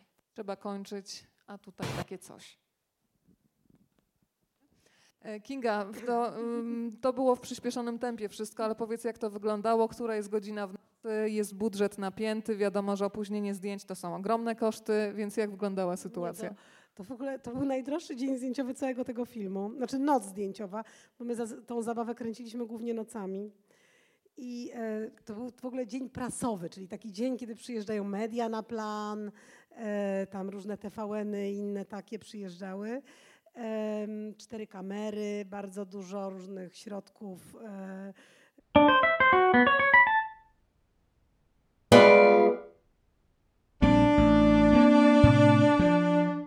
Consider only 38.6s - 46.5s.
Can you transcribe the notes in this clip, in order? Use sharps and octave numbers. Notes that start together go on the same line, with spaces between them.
D4
C5
E5
C5
F#4
B3
C#5
C#5
B5
A5
G3 G#3 B3 F4 D5 F5
A#1 G3 C4 D4
A1
A#3 C4
A2 C3
F3